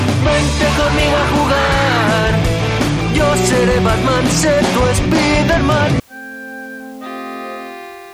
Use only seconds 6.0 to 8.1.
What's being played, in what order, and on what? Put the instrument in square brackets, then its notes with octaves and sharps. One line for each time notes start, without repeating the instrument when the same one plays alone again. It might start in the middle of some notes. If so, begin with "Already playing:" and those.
[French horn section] A3 C4 [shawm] G5
[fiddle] F4 G4 [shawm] D#5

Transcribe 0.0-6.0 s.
Vente conmigo a jugar. Yo seré Batman, sé tu Spiderman.